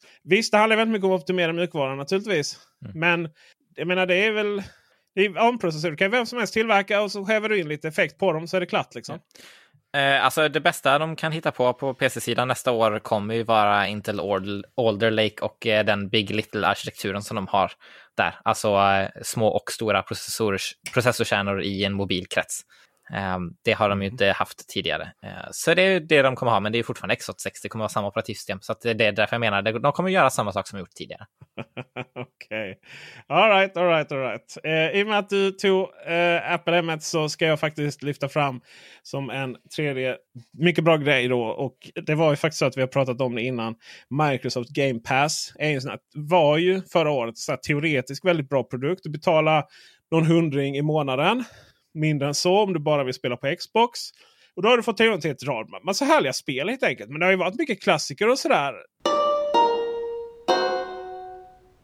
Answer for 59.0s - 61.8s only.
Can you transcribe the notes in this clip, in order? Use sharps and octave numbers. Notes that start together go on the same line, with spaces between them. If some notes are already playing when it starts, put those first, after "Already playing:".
D5
A#4
F#4 C5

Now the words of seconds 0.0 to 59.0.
Visst, det handlar väldigt mycket om att optimera mjukvaran naturligtvis. Mm. Men jag menar det är väl... ARM-processorer kan vem som helst tillverka och så häver du in lite effekt på dem så är det klart. Liksom. Eh, alltså det bästa de kan hitta på på PC-sidan nästa år kommer ju vara Intel Alder Lake och eh, den Big Little-arkitekturen som de har där. Alltså eh, små och stora processorkärnor i en mobilkrets det har de ju mm. inte haft tidigare. Ehm, så det är det de kommer ha, men det är fortfarande X86. Det kommer vara samma operativsystem. Så det är därför jag menar de kommer göra samma sak som de gjort tidigare. Okej. Okay. Alright, alright, alright. Eh, I och med att du tog eh, Apple M1 så ska jag faktiskt lyfta fram som en tredje mycket bra grej då. Och det var ju faktiskt så att vi har pratat om det innan. Microsoft Game Pass är en sån här, var ju förra året så teoretiskt väldigt bra produkt. Du betalar någon hundring i månaden mindre än så om du bara vill spela på Xbox. Och då har du fått tillgång till ett rad massa härliga spel helt enkelt. Men det har ju varit mycket klassiker och sådär.